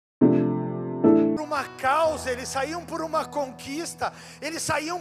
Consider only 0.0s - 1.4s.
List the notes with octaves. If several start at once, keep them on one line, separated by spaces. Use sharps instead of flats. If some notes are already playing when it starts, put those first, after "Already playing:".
C3 F3 A3 D4
A2 E3 A3 D4 A4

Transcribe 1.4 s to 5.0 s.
uma causa, eles saíam por uma conquista, eles saíam